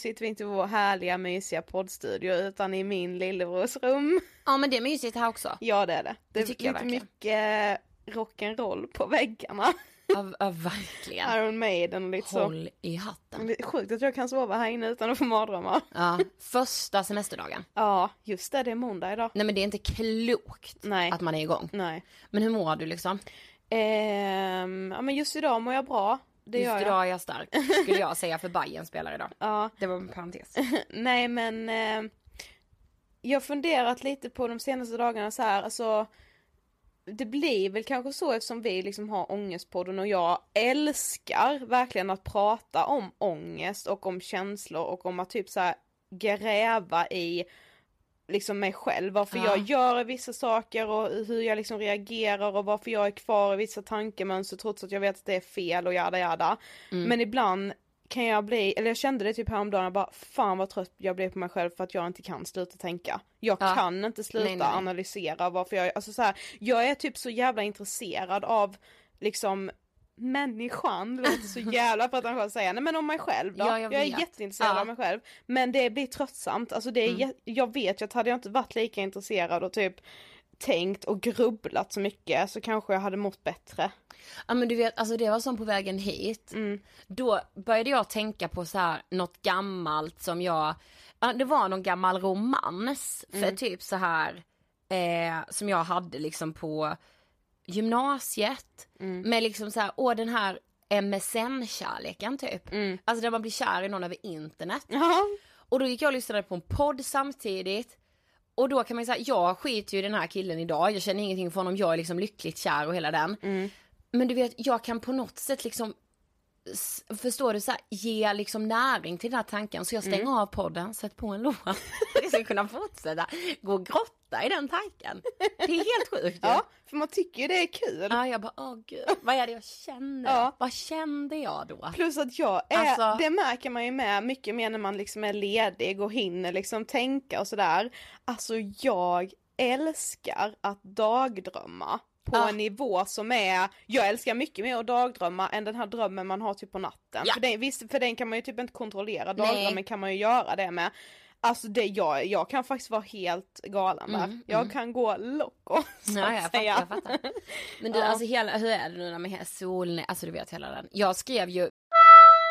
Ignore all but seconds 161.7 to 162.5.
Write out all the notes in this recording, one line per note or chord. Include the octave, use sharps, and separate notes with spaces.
E5